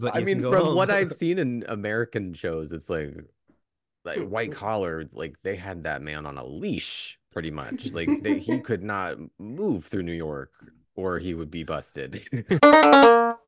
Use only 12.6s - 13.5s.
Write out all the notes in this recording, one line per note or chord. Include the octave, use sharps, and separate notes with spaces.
D4
D#4
D3
C#4
A#3